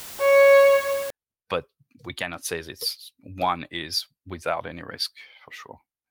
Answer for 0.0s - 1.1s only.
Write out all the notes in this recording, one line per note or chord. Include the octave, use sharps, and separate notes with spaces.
C#5